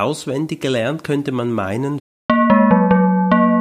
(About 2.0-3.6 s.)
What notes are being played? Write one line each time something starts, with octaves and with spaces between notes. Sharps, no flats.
A#3
G#3
F#3
F#3
A#3